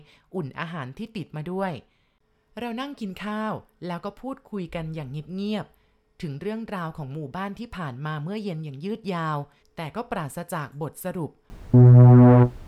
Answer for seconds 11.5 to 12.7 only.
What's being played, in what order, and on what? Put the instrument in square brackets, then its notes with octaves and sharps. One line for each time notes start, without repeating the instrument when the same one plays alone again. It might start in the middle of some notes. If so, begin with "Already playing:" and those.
[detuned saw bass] B2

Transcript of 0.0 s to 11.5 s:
อุ่นอาหารที่ติดมาด้วยเรานั่งกินข้าวแล้วก็พูดคุยกันอย่างเงียบๆถึงเรื่องราวของหมู่บ้านที่ผ่านมาเมื่อเย็นอย่างยืดยาวแต่ก็ปราศจากบทสรุป